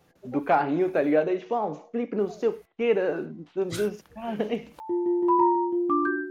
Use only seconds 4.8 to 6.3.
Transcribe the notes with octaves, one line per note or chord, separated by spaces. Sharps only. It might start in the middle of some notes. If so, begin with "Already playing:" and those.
Already playing: A5
F4
F4
F4
B5
F4 A#5
F4
F4
D4 D6
F#4 G6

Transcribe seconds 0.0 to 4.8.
do carrinho, tá ligado? Aí, tipo, ah, um flip não sei o que, dos caras.